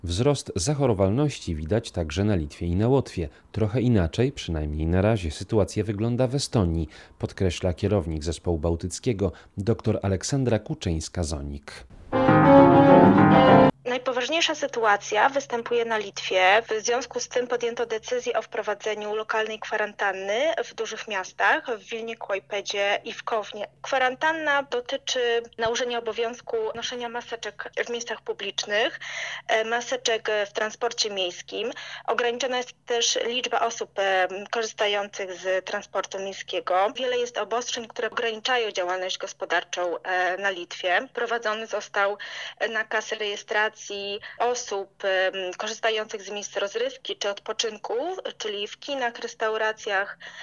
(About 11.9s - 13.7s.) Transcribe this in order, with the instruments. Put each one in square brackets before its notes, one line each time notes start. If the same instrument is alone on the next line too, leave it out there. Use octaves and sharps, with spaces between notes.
[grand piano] D#2 [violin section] C4
[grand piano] D#3 G#3
[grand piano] F2 [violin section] C#4
[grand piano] C#3 F3
[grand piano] D#3 [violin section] C#4
[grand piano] F#3 A3 C4 F4
G2
D#3 G#3
[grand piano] D2 [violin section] C4
[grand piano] D3 G3 A#3